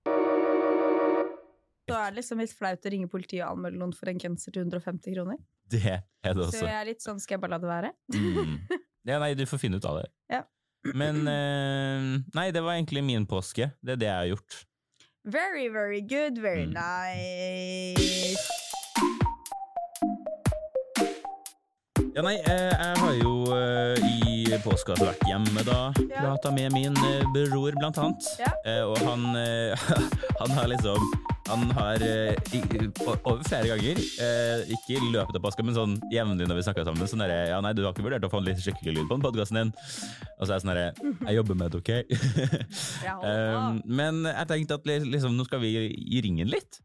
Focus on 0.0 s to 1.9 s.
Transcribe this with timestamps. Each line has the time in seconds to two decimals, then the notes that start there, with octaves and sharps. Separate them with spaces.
0.06 D#4 E4 F#4 A#4 C#5 D5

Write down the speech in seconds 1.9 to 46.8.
Og så er det liksom litt flaut å ringe politiet og anmelde noen for en genser til 150 kroner. Det er det også. Så jeg er litt sånn, skal jeg bare la det være? Mm. Ja, nei, du får finne ut av det. Ja. Men eh, Nei, det var egentlig min påske. Det er det jeg har gjort. Very, very good. Very Mm. nice. Ja, nei, eh, jeg har jo eh, i hadde vært hjemme, da. Ja. Prata med min eh, bror, blant annet. Ja. Eh, og han, eh, han har liksom Han har over flere ganger, ikke i løpet av påska, men sånn jevnlig når vi snakka sammen, sånn derre Ja, nei, du har ikke vurdert å få en litt skikkelig lyd på den podkasten din? Og så er jeg sånn herre Jeg jobber med det, OK? Ja, um, men jeg tenkte at liksom, nå skal vi i ringen litt.